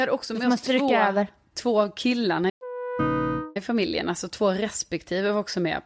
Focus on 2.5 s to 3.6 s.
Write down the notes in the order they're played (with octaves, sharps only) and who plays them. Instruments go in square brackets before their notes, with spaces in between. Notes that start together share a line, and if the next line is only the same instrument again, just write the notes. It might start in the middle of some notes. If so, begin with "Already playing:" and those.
[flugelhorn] B4
[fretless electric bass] A#1 C#3 A#3 [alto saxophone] D#4